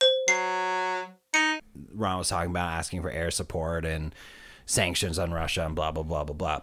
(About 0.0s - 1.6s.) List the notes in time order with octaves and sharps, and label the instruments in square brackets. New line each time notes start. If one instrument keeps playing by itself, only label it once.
[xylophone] C5
[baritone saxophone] F#3 [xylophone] C7
[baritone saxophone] D#4 [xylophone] C#7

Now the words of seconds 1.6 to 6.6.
Ron was talking about, asking for air support and sanctions on Russia and blah blah blah blah blah.